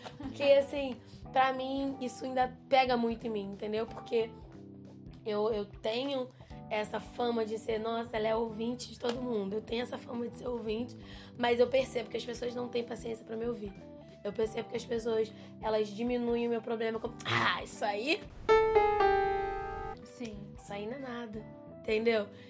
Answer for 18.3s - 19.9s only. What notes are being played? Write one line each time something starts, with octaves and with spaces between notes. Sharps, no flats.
A4
G#4
G4